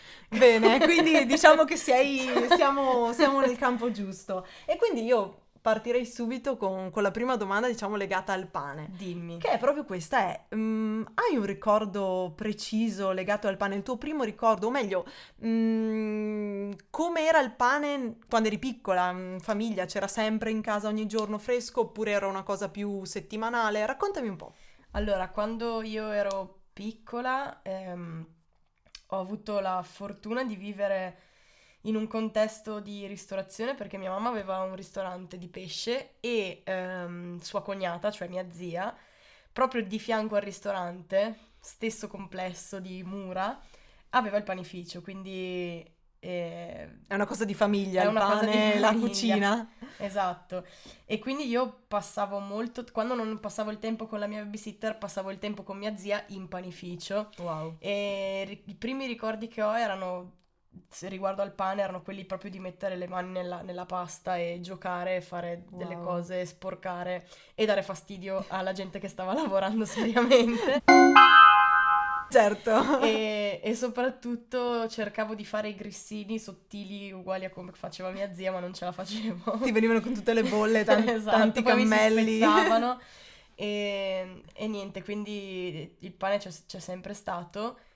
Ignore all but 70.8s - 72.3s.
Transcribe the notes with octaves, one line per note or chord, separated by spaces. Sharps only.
C#4 F4 F#5 C7
G#5 C6 D#6 E6 F#6 G6